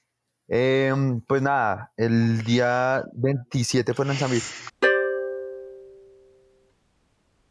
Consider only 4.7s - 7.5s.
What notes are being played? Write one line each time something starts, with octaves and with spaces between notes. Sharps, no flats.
G4 C5 D5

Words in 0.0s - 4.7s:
Em, pues nada, el día 27 fue el lanzamiento,